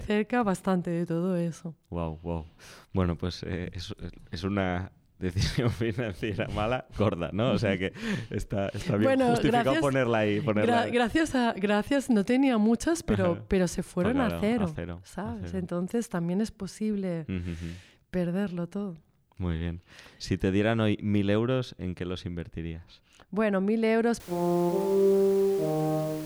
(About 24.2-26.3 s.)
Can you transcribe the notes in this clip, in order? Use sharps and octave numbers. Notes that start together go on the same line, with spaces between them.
F3
G3
D#3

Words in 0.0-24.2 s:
cerca bastante de todo eso. Wow, wow. Bueno, pues eh, es, una decisión financiera mala, gorda, ¿no? O sea que está, bien justificado ponerla ahí. Gracias, a, gracias, no tenía muchas, pero, pero se fueron a, cero, ¿sabes? Entonces también es posible perderlo todo. Muy bien. Si te dieran hoy mil euros, ¿en qué los invertirías? Bueno, mil euros,